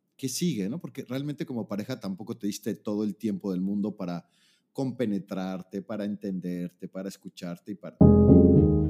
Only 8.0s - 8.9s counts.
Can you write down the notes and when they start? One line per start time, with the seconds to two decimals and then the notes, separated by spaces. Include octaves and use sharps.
8.01 F1 G#3 G#4
8.28 F2 C#3 F#3
8.55 D#2